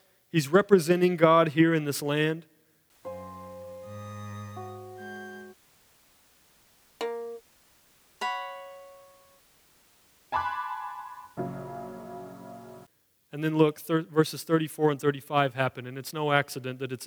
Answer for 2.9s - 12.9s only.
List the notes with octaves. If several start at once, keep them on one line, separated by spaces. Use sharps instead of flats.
F#2 C5 G#5
G#2 D#6
F#4
G#3 G6
A#3
C#5 F#5 B5
G#5 A5 B5 C6 D6 F#6
A#1 C#3 F#3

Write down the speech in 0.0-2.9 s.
He's representing God here in this land.